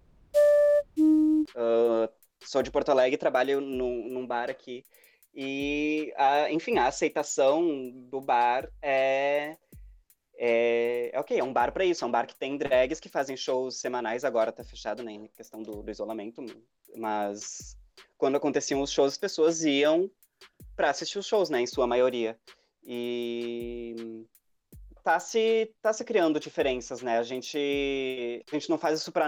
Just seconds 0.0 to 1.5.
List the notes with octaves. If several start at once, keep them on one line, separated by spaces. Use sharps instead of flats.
D5
D#4